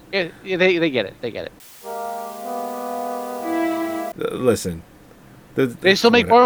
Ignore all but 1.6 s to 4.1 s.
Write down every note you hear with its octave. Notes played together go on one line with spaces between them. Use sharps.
G#3 A#3 G4 A#4
B3
E4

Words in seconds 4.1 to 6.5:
Uh, listen, the, They still make whatever.